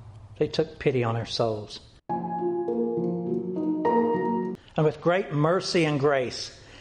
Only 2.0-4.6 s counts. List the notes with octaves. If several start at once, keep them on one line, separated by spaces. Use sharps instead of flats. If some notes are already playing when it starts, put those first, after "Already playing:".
F3 G#5
F4
A#3
F3
F#3
D#4
A#3 A#5
F#3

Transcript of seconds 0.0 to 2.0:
They took pity on our souls.